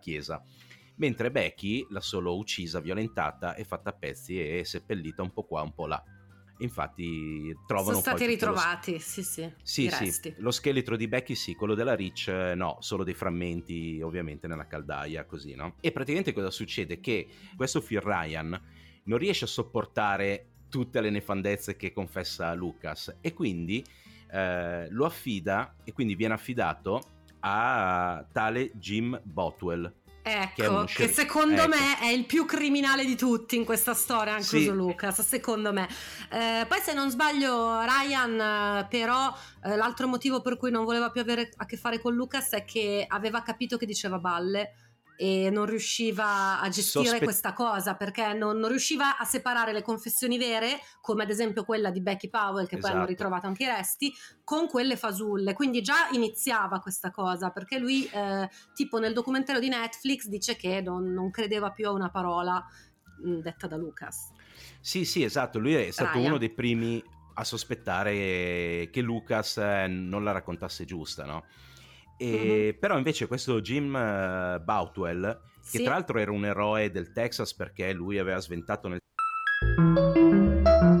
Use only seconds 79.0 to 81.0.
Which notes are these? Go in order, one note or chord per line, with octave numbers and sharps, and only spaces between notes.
E6
G#6
A1
E3
C#5
E4
G3
D2
E5
F3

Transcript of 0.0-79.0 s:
chiesa mentre Becky l'ha solo uccisa, violentata e fatta a pezzi e seppellita un po' qua, un po' là infatti trovano sono stati ritrovati lo... sì sì sì, sì. lo scheletro di Becky sì quello della Rich eh, no solo dei frammenti ovviamente nella caldaia così no? E praticamente cosa succede? Che questo Phil Ryan non riesce a sopportare tutte le nefandezze che confessa Lucas e quindi eh, lo affida e quindi viene affidato a tale Jim Botwell Ecco, che, che secondo ecco. me è il più criminale di tutti in questa storia, anche sì. Lucas, secondo me. Eh, poi se non sbaglio Ryan, però eh, l'altro motivo per cui non voleva più avere a che fare con Lucas è che aveva capito che diceva balle e non riusciva a gestire Sospe- questa cosa perché non, non, riusciva a separare le confessioni vere, come ad esempio quella di Becky Powell, che esatto. poi hanno esatto. ritrovato anche i resti, con quelle fasulle. Quindi già iniziava questa cosa perché lui, eh, tipo nel documentario di Netflix, dice che non, non credeva più a una parola mh, detta da Lucas. Sì, sì, esatto. Lui è stato Ryan. uno dei primi a sospettare che Lucas eh, non la raccontasse giusta, no? E, mm-hmm. Però invece questo Jim uh, Boutwell, che sì. tra l'altro era un eroe del Texas perché lui aveva sventato nel